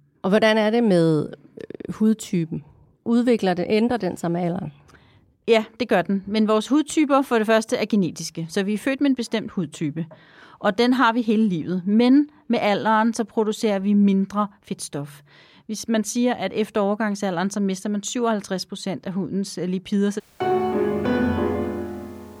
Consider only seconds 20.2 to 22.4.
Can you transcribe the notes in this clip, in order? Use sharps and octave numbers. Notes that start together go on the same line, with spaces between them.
A2 F#4 F#5
G#3 D4 F4
A2 B3 B4
G#3 D4 F4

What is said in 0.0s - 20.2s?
Og hvordan er det med øh, hudtypen? Udvikler det, ændrer den sig med alderen? Ja, det gør den. Men vores hudtyper for det første er genetiske, så vi er født med en bestemt hudtype og den har vi hele livet. Men med alderen, så producerer vi mindre fedtstof. Hvis man siger, at efter overgangsalderen, så mister man 57 procent af hudens lipider, så